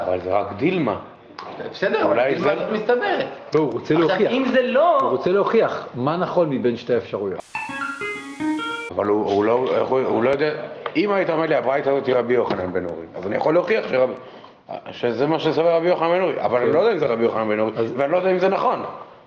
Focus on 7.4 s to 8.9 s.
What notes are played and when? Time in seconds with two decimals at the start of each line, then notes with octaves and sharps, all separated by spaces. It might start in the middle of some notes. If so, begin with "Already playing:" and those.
7.55 A5
7.69 C#4
7.81 F6
8.01 G#4
8.16 C#4
8.40 D#4
8.59 A#4
8.71 A#4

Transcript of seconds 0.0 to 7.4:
אבל זה רק דילמה. בסדר, אבל הדילמה זה- הזאת מסתדרת. לא, הוא רוצה עכשיו, להוכיח, אם זה לא... הוא רוצה להוכיח מה נכון מבין שתי האפשרויות.